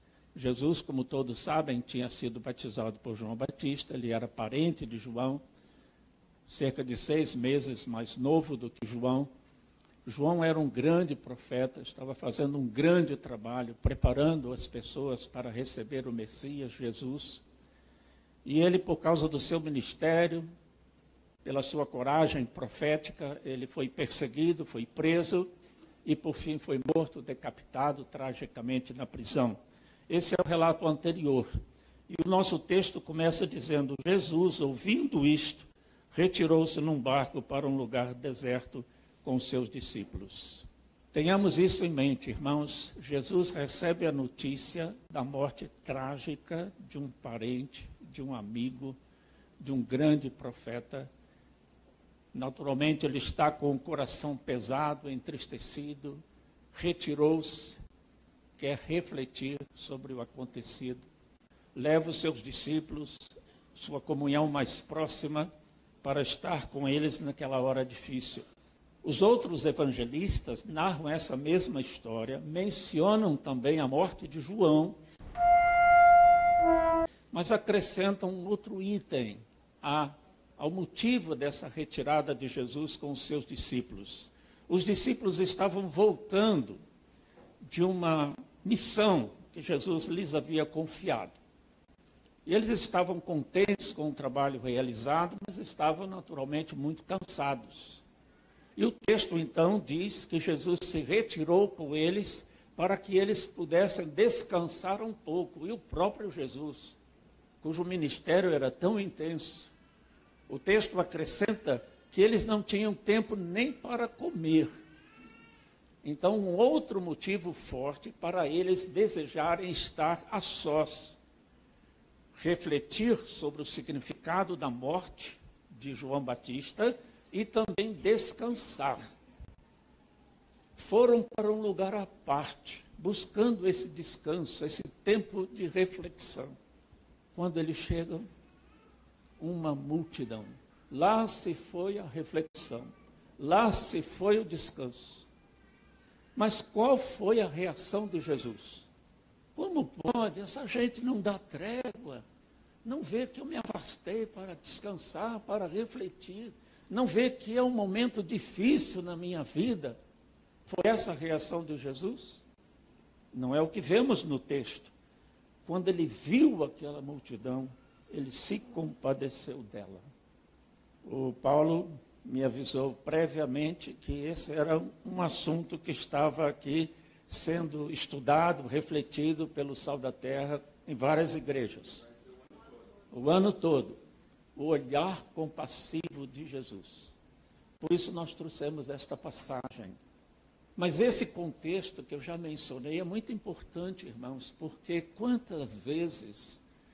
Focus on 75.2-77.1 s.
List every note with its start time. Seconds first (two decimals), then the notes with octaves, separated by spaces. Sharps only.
75.38 F5
76.62 E4